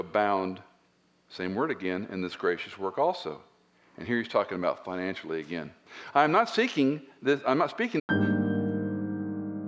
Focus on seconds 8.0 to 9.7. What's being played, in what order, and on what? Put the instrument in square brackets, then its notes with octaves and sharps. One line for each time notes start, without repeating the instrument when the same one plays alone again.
[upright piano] G#2 D#3 G3 A#3 D4 G6